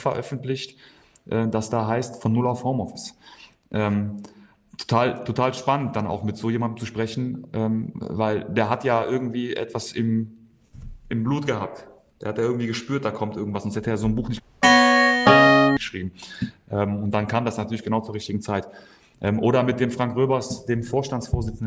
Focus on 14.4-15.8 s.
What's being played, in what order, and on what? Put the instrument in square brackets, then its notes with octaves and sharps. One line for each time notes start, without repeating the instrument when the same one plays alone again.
[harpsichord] B3 [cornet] C#5 [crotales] A#6 G7
[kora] C#3 C#4 [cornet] D#5